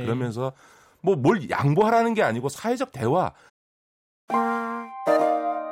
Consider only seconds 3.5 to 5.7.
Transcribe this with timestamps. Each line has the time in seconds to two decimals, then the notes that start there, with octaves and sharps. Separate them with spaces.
4.30 A#3 G5 C6
5.07 A#3 D#4 D5 F5
5.19 D#4 D5 F5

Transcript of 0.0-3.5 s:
그러면서 뭐 뭘 양보하라는 게 아니고 사회적 대화